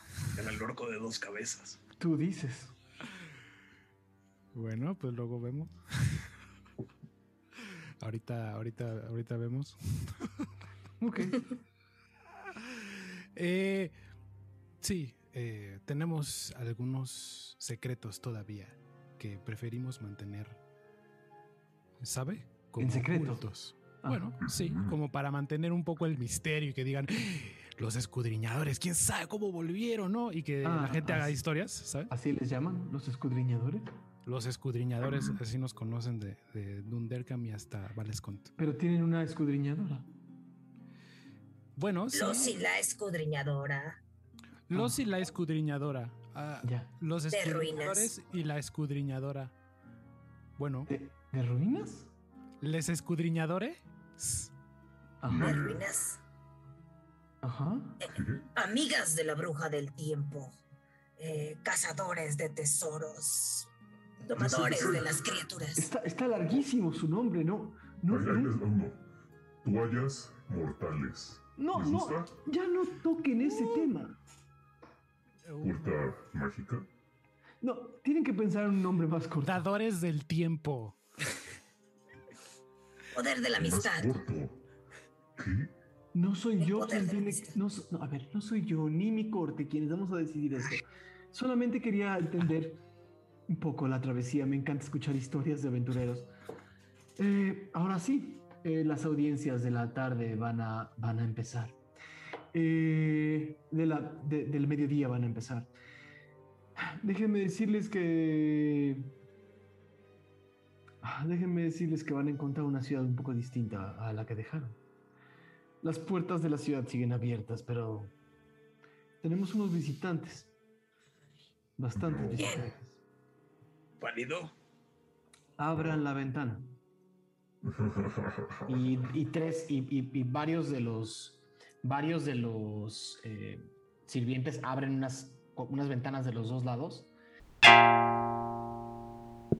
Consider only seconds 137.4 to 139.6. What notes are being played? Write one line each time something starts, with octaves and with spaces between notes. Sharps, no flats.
A#2 G4 E5 F5 G#5 A5